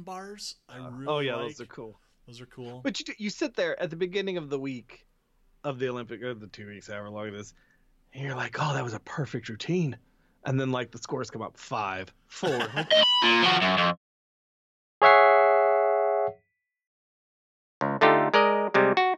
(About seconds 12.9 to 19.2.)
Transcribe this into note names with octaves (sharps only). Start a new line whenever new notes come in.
D2 D#5
B5
A#2
F3 F#4
F#2
F2
G#4 C#5 E5 F#5 C7
C#2
D3 A3 D#4 F4 G4
G#3 A#4 D5 D#5
C3 G3 G#3
F#4